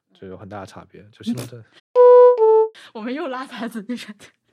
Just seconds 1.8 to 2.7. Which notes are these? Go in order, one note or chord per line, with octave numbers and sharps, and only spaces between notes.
B4
A4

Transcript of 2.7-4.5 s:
我们又拉踩紫金山。